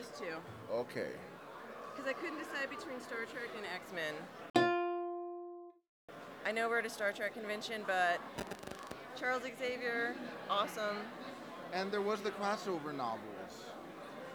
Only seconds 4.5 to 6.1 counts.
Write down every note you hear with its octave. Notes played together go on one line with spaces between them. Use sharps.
F4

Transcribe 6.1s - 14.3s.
I know we're at a Star Trek convention, but Charles Xavier, awesome. And there was the crossover novels.